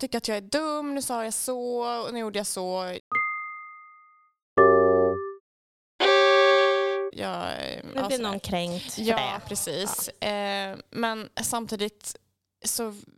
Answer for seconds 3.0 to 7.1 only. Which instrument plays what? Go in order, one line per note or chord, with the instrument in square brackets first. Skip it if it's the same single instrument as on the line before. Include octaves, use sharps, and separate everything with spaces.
[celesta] D#6 C7
[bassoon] F#2 [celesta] G4 D6 A6
[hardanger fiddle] G4 C#5